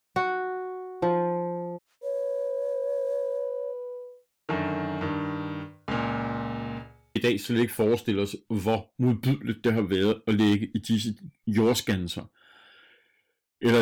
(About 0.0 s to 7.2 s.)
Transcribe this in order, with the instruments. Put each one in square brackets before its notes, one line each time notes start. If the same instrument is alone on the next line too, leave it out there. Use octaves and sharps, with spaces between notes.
[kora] F#4
F3
[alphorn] B4 [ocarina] C#5
[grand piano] F#2 D3 D#3
G2 D#3
C#2 A#2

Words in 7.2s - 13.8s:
i dag slet ikke forestille os, hvor modbydeligt det har været at ligge i disse jordskanser, eller